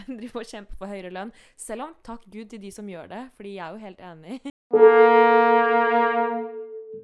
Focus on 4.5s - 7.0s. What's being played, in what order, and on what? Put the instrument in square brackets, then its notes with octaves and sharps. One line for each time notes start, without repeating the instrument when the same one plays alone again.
[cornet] A#3 [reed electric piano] A4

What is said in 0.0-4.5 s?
drive og kjempe for høyere lønn. Selv om takk Gud til de som gjør det, fordi jeg er jo helt enig